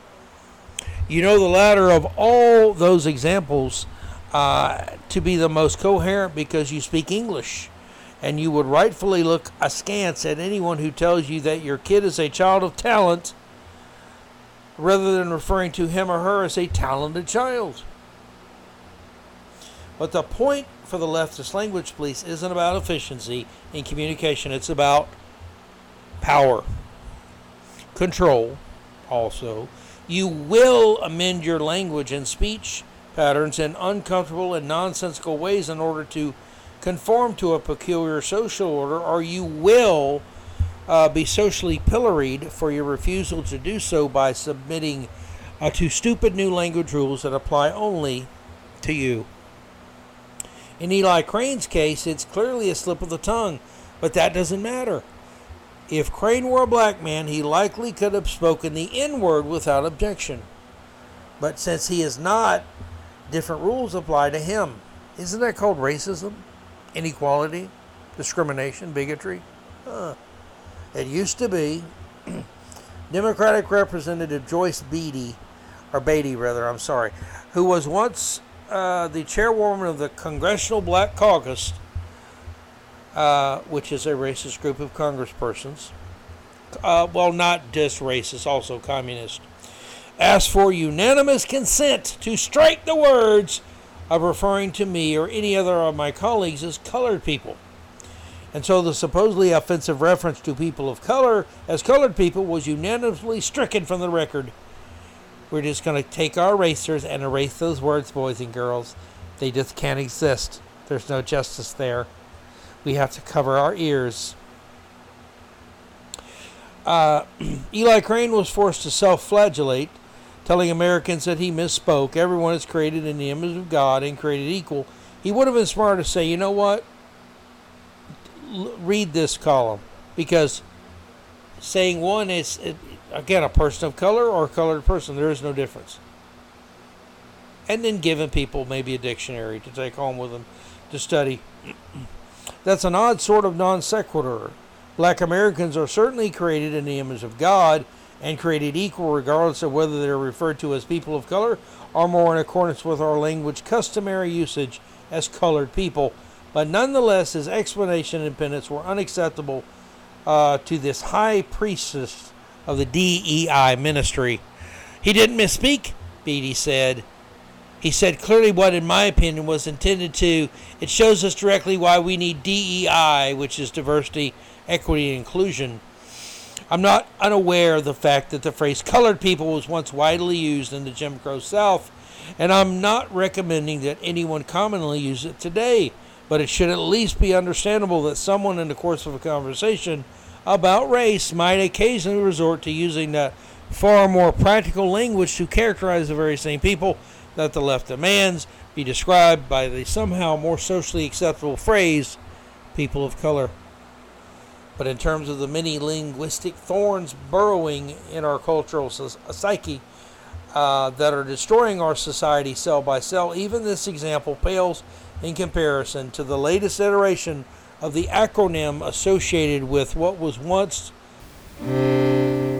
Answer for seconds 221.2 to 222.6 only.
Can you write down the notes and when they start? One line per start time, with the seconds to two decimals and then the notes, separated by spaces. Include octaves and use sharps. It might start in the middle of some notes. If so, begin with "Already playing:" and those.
221.62 C3 D4